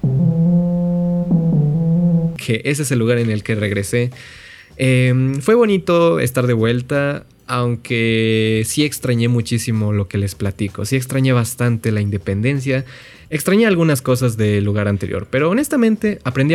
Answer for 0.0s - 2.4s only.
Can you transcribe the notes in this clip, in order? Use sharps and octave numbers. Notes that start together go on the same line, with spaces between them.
C3
F3
E3
F3
E3
D3
E3
F3
E3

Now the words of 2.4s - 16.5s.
que ese es el lugar en el que regresé. Em, fue bonito estar de vuelta, aunque sí extrañé muchísimo lo que les platico. Sí extrañé bastante la independencia. Extrañé algunas cosas del lugar anterior, pero honestamente aprendí